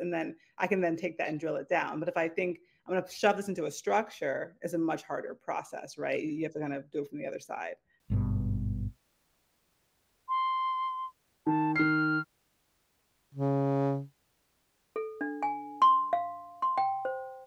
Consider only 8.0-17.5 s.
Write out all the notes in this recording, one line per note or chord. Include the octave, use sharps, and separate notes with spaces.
G#1 G2 B2
C6
D#3 A5
D#3 F6 C7
C#3
A4
D4
G#5
C6
F5
C6
G5
C5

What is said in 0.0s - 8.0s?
And then I can then take that and drill it down. But if I think I'm going to shove this into a structure is a much harder process, right? You have to kind of do it from the other side